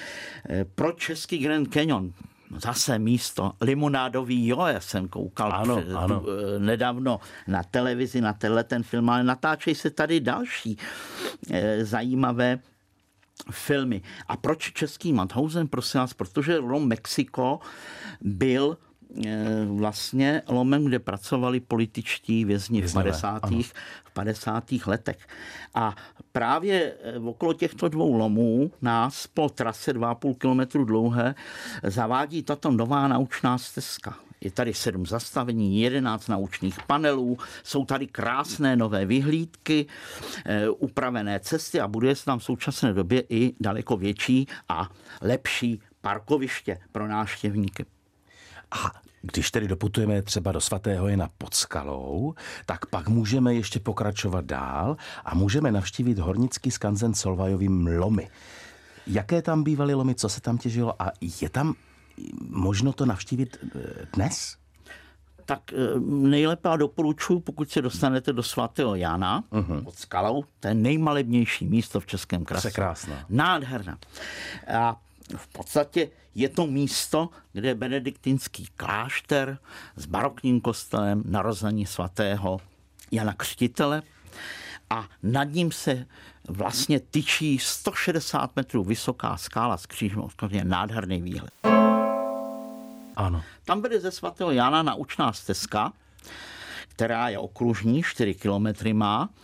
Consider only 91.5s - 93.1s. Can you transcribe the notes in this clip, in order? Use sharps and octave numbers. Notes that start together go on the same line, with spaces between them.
A3 C4 A4 C#5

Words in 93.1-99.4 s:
Ano. Tam bude ze svatého Jana naučná stezka, která je okružní, 4 kilometry má.